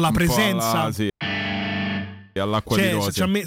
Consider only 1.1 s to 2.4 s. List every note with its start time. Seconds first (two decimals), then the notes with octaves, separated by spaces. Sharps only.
1.22 G2 A3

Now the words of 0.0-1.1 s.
la presenza. Alla, sì,